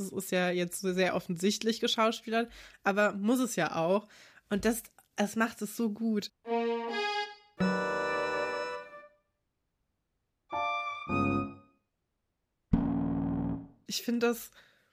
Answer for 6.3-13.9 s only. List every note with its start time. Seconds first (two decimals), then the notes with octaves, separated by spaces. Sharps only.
6.47 A#3
6.90 G#4
7.60 D#2 F#3 B4 D5 E6
10.52 D5 F5 A5 D6
11.09 G1 C#2 D#6
12.73 D#1 F3 A#3 C#4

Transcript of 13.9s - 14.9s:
Ich finde das,